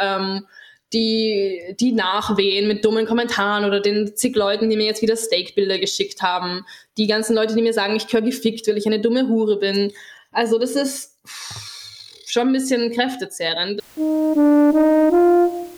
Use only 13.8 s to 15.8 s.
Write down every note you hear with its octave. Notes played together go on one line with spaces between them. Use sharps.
D#4
D4
D#4
F4